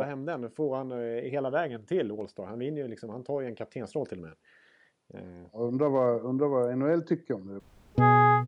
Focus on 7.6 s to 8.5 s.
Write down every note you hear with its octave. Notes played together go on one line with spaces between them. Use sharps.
B2 G#4